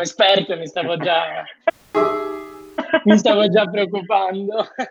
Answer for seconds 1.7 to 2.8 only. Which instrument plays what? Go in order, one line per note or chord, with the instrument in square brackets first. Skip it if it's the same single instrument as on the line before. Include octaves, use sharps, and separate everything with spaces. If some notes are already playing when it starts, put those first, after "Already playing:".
[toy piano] D#4 G4 D#6 [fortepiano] G#4 E5 D6